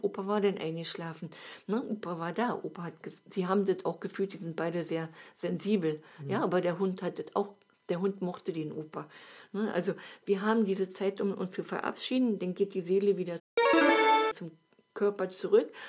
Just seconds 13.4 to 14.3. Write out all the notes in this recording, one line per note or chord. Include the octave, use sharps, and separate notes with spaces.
A#4
C#5
E4
D4
A4